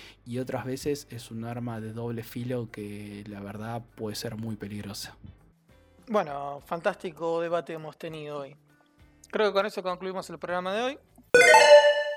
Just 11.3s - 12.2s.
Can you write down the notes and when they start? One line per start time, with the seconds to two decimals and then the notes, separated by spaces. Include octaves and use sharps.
11.34 B4
11.41 F5
11.47 D#5
11.54 A5
11.60 D5